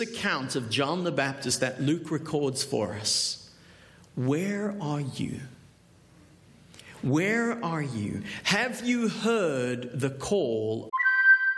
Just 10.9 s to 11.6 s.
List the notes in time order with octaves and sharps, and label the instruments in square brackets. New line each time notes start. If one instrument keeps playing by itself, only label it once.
[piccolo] C6
B6
G6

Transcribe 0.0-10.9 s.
account of John the Baptist that Luke records for us, where are you? Where are you? Have you heard the call